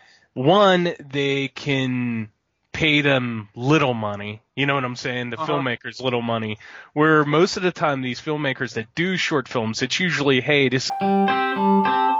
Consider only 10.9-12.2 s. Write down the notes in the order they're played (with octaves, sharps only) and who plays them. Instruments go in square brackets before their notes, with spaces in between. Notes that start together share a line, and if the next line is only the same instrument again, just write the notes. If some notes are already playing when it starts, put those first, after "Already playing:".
Already playing: [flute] G5
[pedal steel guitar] G3
C4 G4 C5
[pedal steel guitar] G3 [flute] A5
[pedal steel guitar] C4 G4 C5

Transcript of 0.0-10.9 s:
one, they can pay them little money. You know what I'm saying? The Uh-huh. filmmakers little money. Where most of the time these filmmakers that do short films, it's usually, hey, this